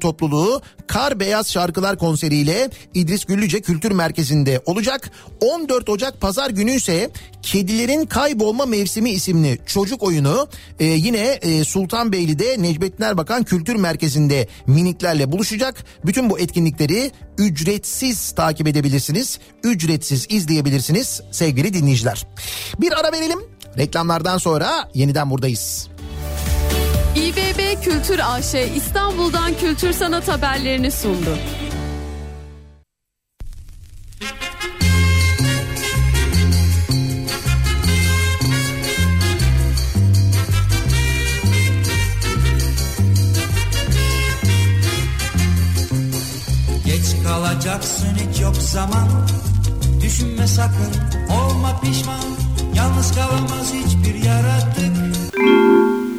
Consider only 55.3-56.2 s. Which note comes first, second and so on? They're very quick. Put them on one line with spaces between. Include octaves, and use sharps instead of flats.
G4 B3 A3 C#4 F4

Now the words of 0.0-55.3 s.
Topluluğu Kar Beyaz Şarkılar konseriyle İdris Güllüce Kültür Merkezi'nde olacak. 14 Ocak Pazar günü ise Kedilerin Kaybolma Mevsimi isimli çocuk oyunu e, yine e, Sultanbeyli'de Necmettin Erbakan Kültür Merkezi'nde miniklerle buluşacak. Bütün bu etkinlikleri ücretsiz takip edebilirsiniz. Ücretsiz izleyebilirsiniz sevgili dinleyiciler. Bir ara verelim. Reklamlardan sonra yeniden buradayız. İBB Kültür AŞ İstanbul'dan kültür sanat haberlerini sundu. Geç kalacaksın hiç yok zaman. Düşünme sakın olma pişman. Yalnız kalamaz hiçbir yaratık.